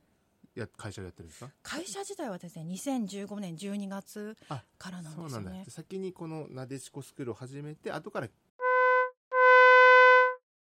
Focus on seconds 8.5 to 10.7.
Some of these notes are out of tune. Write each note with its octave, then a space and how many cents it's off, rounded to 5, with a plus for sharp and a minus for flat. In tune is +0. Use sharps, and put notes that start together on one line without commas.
B4 +40
B4 +40